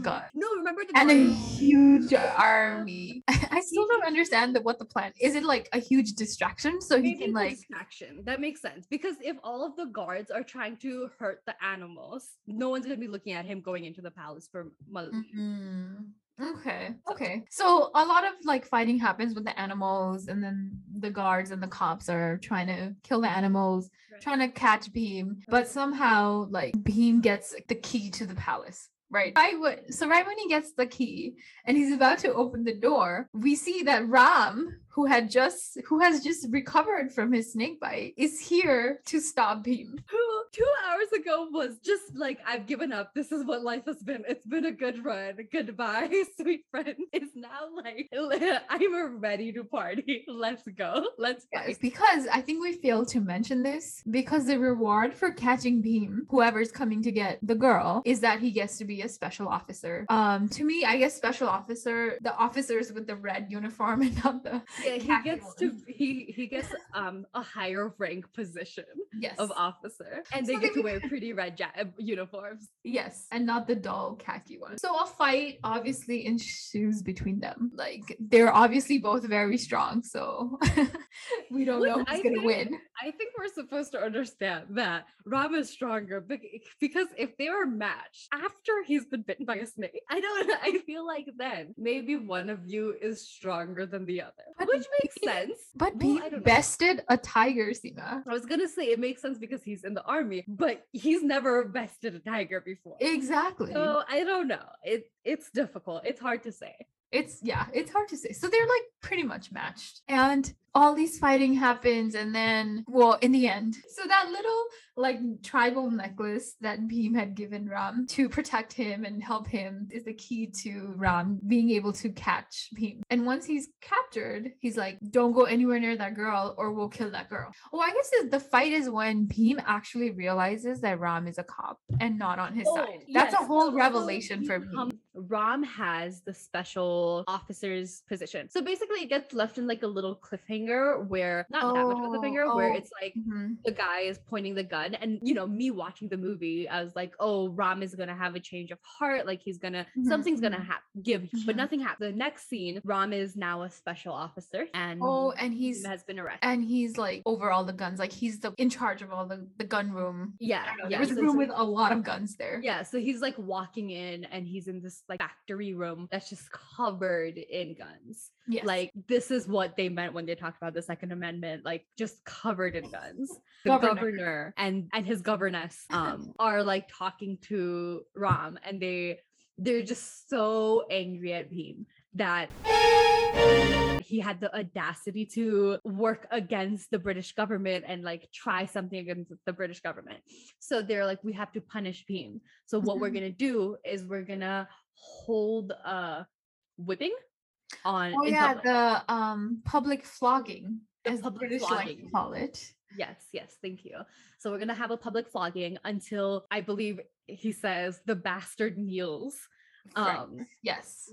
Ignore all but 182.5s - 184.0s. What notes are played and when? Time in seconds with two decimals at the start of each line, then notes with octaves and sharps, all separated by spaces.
182.66 A4 A#4 G#5
183.35 C2 C#3 A#4 D5